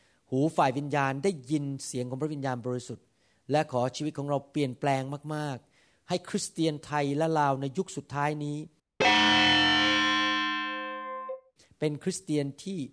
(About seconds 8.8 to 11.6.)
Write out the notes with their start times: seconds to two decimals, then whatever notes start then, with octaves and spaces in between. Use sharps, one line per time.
9.02 C5 F#5